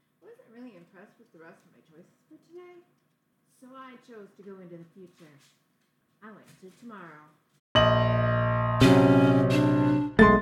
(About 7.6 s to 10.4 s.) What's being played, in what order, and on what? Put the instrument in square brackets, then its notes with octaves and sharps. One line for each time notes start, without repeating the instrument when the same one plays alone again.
[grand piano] A#1 D#5 F#7
[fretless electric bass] C3 F#3 [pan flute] C#4
[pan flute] D4
[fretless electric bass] B1 G#3 A3 [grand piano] C6 A6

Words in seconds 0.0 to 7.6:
I wasn't really impressed with the rest of my choices for today, so I chose to go into the future. I went to tomorrow.